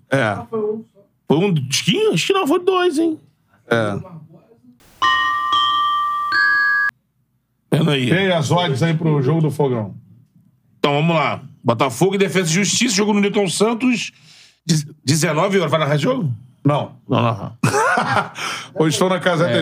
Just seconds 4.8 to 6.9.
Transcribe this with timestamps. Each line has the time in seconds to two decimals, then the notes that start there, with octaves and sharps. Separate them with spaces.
5.02 C6 D6 A#6
5.52 D6 G7
6.32 G6 G#6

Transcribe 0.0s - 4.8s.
É. Foi um do Tiquinho? Acho que não, foi dois, hein? É.